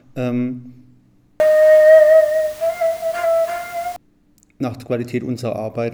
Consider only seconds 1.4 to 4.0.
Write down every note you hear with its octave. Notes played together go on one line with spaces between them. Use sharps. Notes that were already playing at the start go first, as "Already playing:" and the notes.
Already playing: D#5
E5
F5
E5
F5
E5
F5
E5
F5